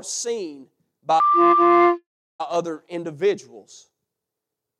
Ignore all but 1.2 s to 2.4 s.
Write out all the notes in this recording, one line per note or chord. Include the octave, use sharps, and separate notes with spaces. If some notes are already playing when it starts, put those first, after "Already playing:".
Already playing: D6
F4
F4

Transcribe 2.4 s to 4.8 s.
other individuals,